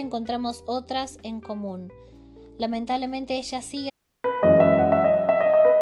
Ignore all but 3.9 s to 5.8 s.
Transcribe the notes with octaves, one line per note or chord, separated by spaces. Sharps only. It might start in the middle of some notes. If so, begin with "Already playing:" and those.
B4
F#2 E3 G#3 D#5
E5
F#5
E5
D#5
E5
D#5
D#5
B4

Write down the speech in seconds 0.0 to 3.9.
encontramos otras en común. Lamentablemente ella sigue